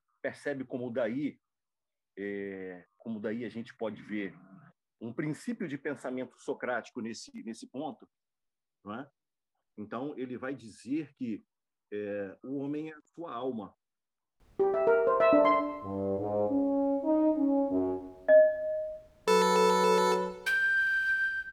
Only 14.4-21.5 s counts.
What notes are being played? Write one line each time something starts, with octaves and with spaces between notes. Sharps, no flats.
G4
E5
A#4
C5
E5
D4
C6
G2
G#2
C#4
D#4
C#4
F#2
D#5
F#3 A4 B4
G6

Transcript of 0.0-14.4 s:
percebe como daí é, como daí a gente pode ver um princípio de pensamento socrático nesse nesse ponto, é? Então ele vai dizer que é, o homem é a sua alma,